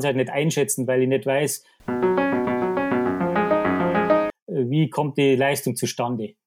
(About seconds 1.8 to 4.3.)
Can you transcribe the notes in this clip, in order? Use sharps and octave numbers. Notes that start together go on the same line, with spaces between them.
B2
F#3
C#4
B2
B2
F#3
C#4
B2
F#2
F3
G#3
D#4
F#2
F3
G#3
D#4